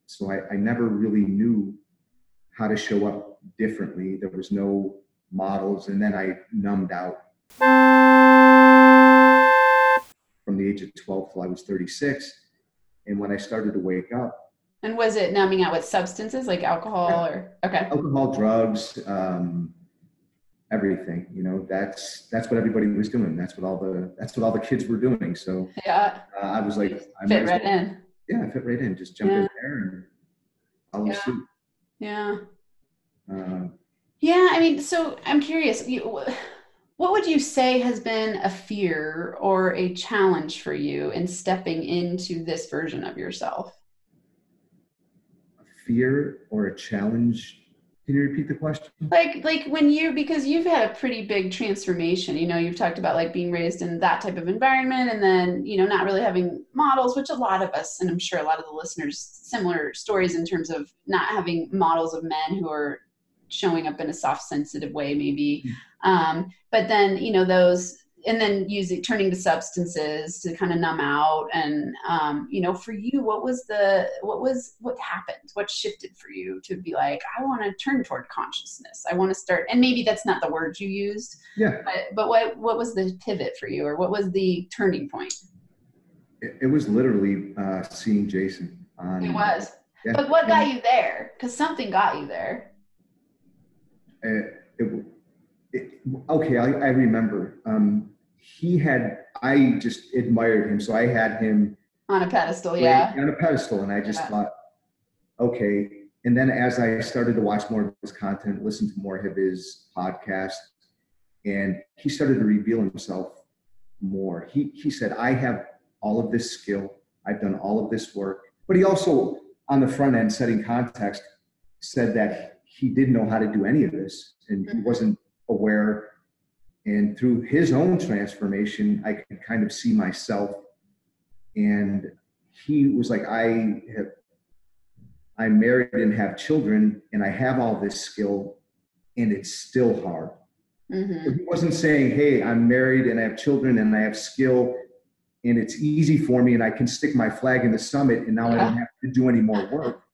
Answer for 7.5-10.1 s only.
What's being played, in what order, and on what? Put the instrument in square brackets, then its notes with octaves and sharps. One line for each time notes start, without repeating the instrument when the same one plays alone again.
[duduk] C4 [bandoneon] C5 A5